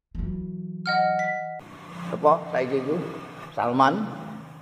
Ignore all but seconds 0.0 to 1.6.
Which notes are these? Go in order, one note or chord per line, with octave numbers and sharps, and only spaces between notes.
E3 F#3
D#5 F#5 F6
B6